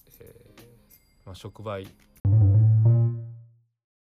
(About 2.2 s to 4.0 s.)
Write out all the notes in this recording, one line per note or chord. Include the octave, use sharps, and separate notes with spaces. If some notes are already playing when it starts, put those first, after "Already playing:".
G2
A2
G2
A2
A#2